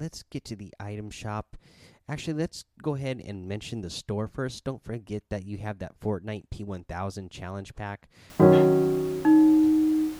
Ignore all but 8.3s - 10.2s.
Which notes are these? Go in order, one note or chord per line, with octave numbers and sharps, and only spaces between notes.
D#3 F#3 C#4 F#4
D#4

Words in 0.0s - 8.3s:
let's get to the item shop. Actually, let's go ahead and mention the store first. Don't forget that you have that Fortnite P1000 challenge pack